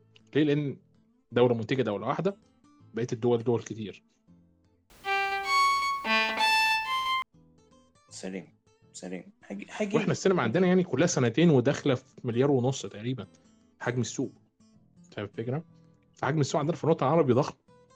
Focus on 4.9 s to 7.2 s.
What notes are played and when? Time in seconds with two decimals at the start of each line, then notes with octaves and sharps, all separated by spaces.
5.06 G4
5.45 C#6
6.05 A3
6.39 A5
6.87 C6